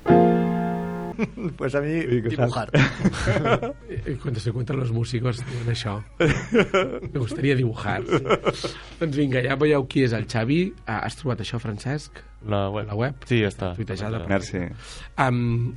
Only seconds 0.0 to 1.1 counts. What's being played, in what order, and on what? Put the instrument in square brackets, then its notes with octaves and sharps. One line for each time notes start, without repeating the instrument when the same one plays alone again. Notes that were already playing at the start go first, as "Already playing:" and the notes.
[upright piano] F3 A#3 F4 G#4